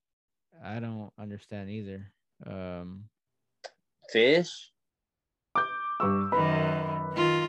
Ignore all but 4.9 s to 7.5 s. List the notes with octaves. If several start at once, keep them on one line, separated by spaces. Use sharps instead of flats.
D6 G6
G2 C#6 E6
F#2 D#3 B4 B5
D#3 F4